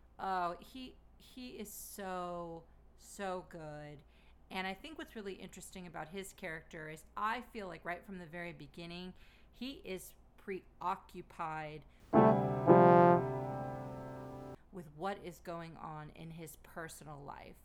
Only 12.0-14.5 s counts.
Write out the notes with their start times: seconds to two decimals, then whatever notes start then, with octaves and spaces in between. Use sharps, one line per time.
12.14 D2 C3 G3 A3
12.67 D2 C3 F3 G3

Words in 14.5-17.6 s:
with what is going on in his personal life.